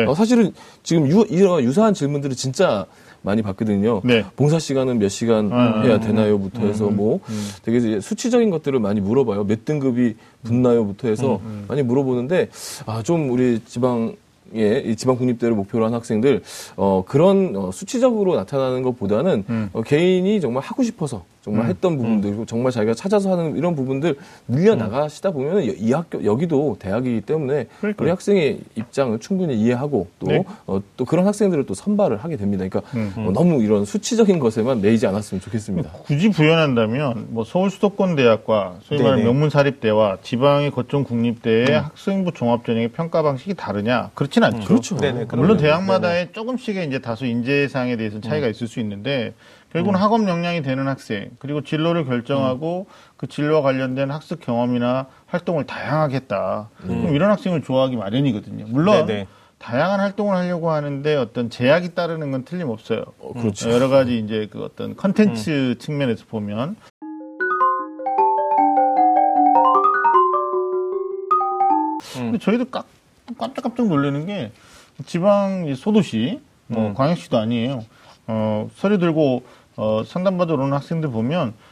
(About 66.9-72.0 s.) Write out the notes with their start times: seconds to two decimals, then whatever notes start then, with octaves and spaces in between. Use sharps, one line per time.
67.02 D#4
67.20 C5
67.40 F#4 F#6
67.50 D#6
67.60 C5 C6
67.79 D#4
67.99 C5
68.06 G5
68.18 G4 A5
68.38 D5
68.51 A5
68.58 D4 G5
68.77 C5 G5
68.96 D#4 F#5
69.16 D5 G5
69.36 D4 F#5
69.46 G5
69.55 C5 A#5
69.65 C6
69.75 G4 D6
69.84 D#6
69.94 G4 F#6
70.05 A#5
70.13 F#4 C6
70.33 D5 D6
70.53 F#4
70.73 F#4
70.92 G4
71.11 G4
71.31 F#4 D#6
71.40 G5
71.51 F#4
71.60 G5
71.70 D#4 A5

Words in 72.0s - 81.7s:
근데 저희도 깜, 깜짝깜짝 놀라는 게 지방 이 소도시, 뭐 광역시도 아니에요. 어, 서류 들고 어, 상담받으러 오는 학생들 보면